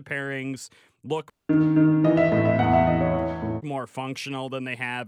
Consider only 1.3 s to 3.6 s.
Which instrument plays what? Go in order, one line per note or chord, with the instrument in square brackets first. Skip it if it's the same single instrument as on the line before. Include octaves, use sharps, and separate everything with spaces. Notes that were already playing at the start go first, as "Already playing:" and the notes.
[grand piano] D#3
D#3
E3 D#5
E5
A2 D#5
E5
E2 F#5
E5
E3 D#5
C#5
E3
A2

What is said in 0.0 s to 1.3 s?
pairings look